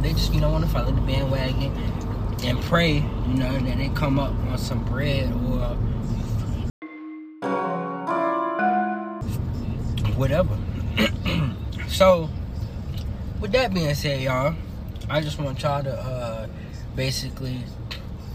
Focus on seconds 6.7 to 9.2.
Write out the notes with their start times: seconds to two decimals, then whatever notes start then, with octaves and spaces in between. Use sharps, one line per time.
6.82 D#4
7.42 C#3 F#3 G3 F#4 B4
7.64 F3
8.07 E4 F4 D5
8.59 G#3 F#5